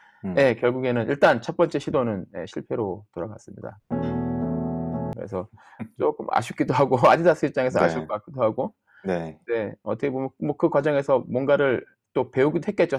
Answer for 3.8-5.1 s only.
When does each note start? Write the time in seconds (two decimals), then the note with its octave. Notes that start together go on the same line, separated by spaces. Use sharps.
3.91 E2 B2 A3 C#4
4.41 E2 B2 A3 C#4
4.93 B2 A3 C#4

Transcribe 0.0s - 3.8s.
음. 예, 결국에는 일단 첫 번째 시도는 예, 실패로 돌아갔습니다.